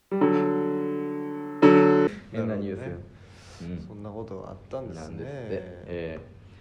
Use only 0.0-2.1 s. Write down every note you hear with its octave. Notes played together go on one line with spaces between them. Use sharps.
G3
D3 F#3
D3 F#3